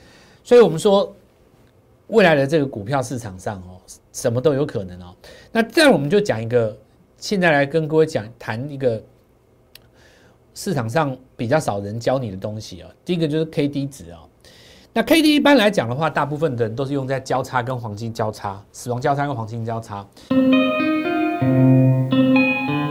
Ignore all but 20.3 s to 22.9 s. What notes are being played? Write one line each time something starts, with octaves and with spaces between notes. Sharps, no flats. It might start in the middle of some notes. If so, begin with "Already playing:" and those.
C4
D#5
D#4
F4
C3
C4
G#5
D3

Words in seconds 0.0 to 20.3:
所以我们说。未来的这个股票市场上哦，什么都有可能哦。那这样我们就讲一个，现在来跟各位讲谈一个，市场上比较少人教你的东西啊。第一个就是 K D 值哦。那 K D 一般来讲的话，大部分的人都是用在交叉跟黄金交叉、死亡交叉跟黄金交叉。